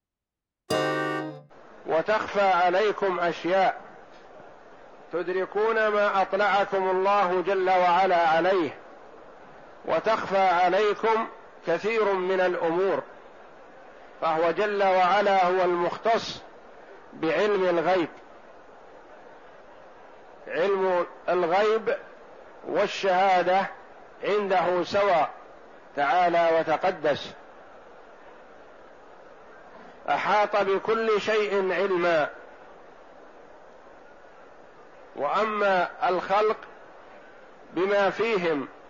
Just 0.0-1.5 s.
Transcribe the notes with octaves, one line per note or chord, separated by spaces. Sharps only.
D3 C4 D#4 F#4 G4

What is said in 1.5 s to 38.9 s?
وتخفى عليكم أشياء. تدركون ما أطلعكم الله جل وعلا عليه وتخفى عليكم كثير من الأمور فهو جل وعلا هو المختص بعلم الغيب. علم الغيب والشهادة عنده سواء تعالى وتقدس. أحاط بكل شيء علما. وأما الخلق بما فيهم